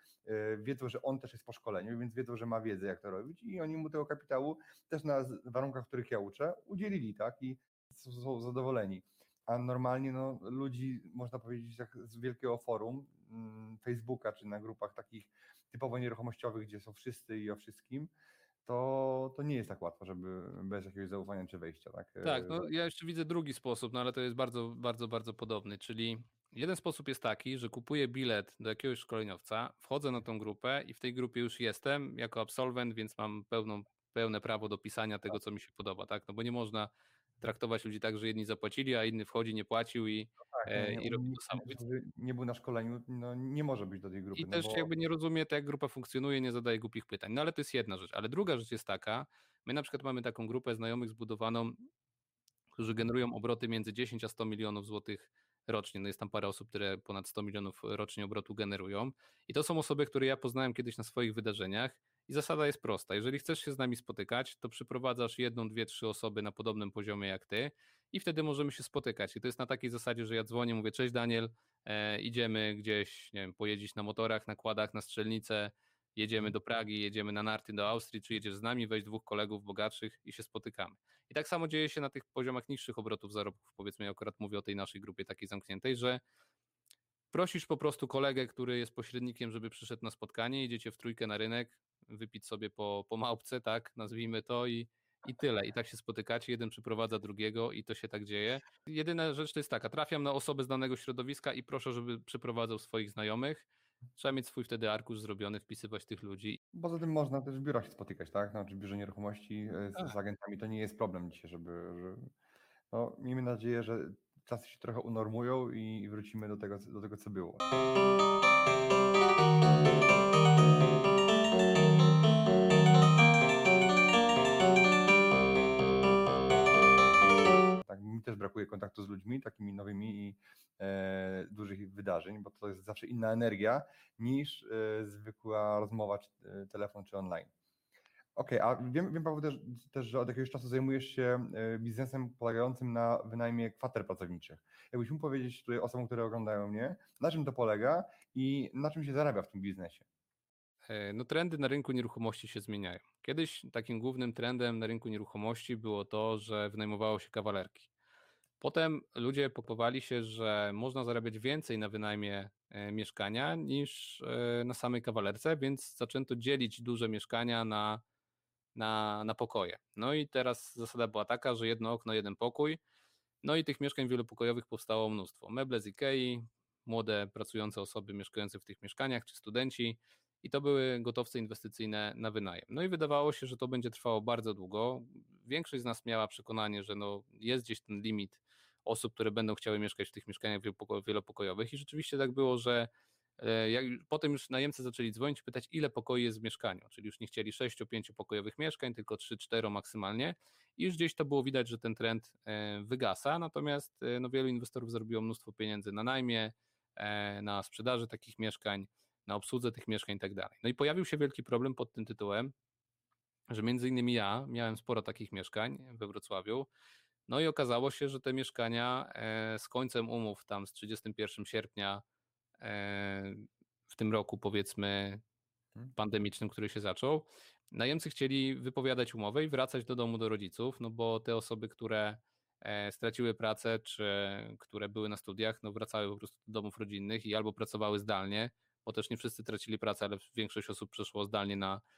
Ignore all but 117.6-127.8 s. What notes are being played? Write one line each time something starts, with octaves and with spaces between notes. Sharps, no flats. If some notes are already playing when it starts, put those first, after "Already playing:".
Already playing: C4 D#5
C3
G3
D#4
C4 D5
C3 C5
G3 C5
D#4 G4
F#4
G4
D#3 F#4
D2 F#4
C3 A4
D5
G3 C5
D#3 D#5
F#5
D2 D#5
C3
G3
A#5
A3 A5
A#5
F#2
A5
D#3 A5
C4
A3
F#2
D#3 A5
F#5
C4
D#5
A#3 G5
G5
C3
A5
F#3 G5
F#5
D4
G5
A#5
A#3 A5
A#5
C3
A5
F#3 F#5
G5
D4
A5
G3 G5
C2
C3
C2
G3
C2
C3 F#5
D5
C2
D5
C4 D5
D5
G2
A#4
A4
F#3 G4